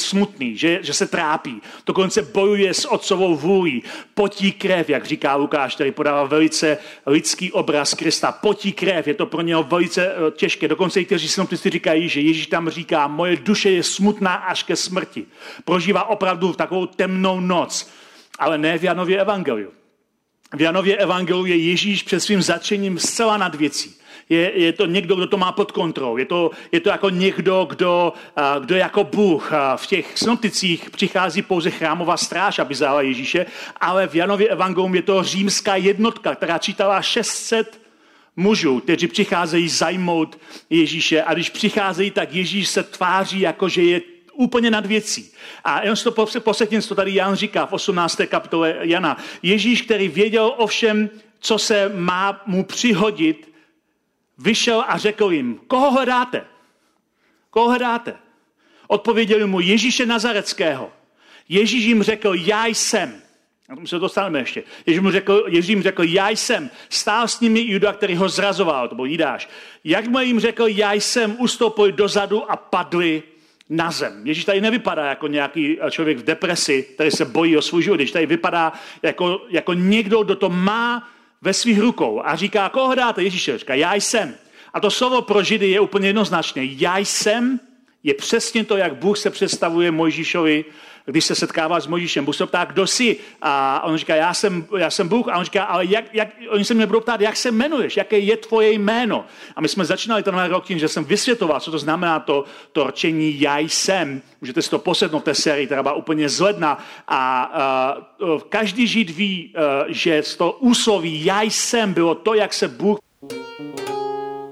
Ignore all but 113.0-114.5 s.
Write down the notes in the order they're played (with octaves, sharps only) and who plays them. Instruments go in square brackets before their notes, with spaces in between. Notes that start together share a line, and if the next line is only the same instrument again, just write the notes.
[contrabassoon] C#3
[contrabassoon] C3 [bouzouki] A#4
[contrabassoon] D3
[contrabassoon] C#3 [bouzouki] G4
[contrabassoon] C#3 [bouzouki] G#4